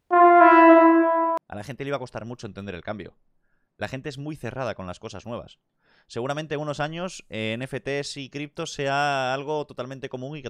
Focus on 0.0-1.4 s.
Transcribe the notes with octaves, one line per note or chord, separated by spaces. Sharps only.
F4
E4
E4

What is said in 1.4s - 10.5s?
A la gente le iba a costar mucho entender el cambio. La gente es muy cerrada con las cosas nuevas. Seguramente en unos años eh, NFTs y criptos sea algo totalmente común y que a